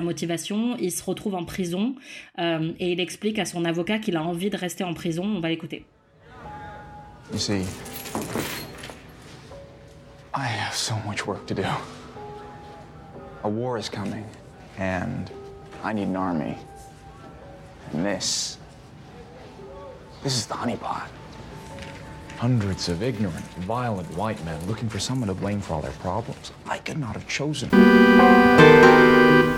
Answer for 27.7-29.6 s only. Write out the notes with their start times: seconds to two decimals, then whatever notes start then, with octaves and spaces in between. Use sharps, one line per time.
27.73 G3 A#3 B3 F#4 G4
28.19 C5 F#5
28.58 D#3 A4 C5 D5
28.83 C4 F#4 A#4